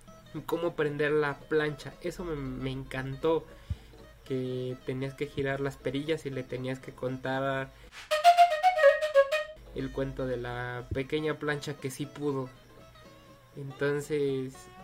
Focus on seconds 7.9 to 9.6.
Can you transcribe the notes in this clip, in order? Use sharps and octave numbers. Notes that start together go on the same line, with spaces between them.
D#5
F5
F5
D#5
F#5
D#5
C#5
D#5
D#5
C#5
D#5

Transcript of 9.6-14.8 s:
el cuento de la pequeña plancha que sí pudo. Entonces,